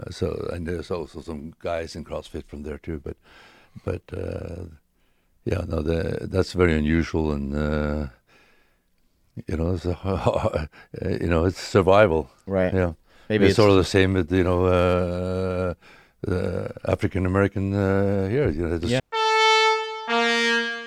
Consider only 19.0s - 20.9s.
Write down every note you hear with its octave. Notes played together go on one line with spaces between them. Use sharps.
A4
A#3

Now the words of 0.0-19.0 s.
So and there's also some guys in CrossFit from there too, but but uh, yeah, no, the, that's very unusual and. Uh, you know, it's a, you know, it's survival. Right. Yeah. Maybe it's, it's, sort of the same with you know uh, the African American uh, here. You know, they Yeah.